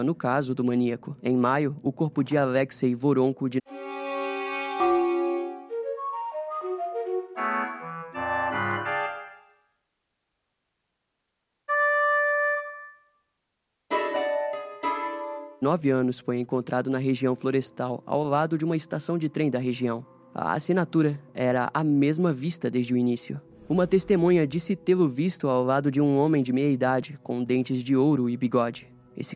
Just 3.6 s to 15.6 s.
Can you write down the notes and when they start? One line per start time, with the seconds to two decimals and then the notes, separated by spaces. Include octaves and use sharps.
3.71 C#4 G4
4.80 F4 F#5 D6
5.70 A#4
5.84 C#5
5.97 C#6
6.12 A#5
6.33 D#5
6.50 D#6
6.63 F#4
6.78 F5
6.94 A#4
7.06 F#4
7.36 A3 B3 E4 G#4 C#5
7.81 E3
8.14 F2 A#2 D5 A5
8.51 G#2 C#3 G3 F4 B5 F#6
8.85 G#4 D5 F5 G5 A5
11.69 D5
13.90 D4 E4 F#4 G#4 A4 D#5
14.14 D5 D#5 F#5 A5
14.53 G#4
14.83 D4 E4 G#4 A4